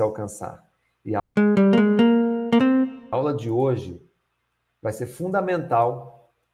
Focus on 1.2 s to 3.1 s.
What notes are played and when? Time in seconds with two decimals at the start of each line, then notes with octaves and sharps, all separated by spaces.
1.37 G#3
1.57 G3
1.73 A#3
1.78 G#3
1.99 A#3
2.53 A#3
2.61 C4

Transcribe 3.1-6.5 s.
aula de hoje vai ser fundamental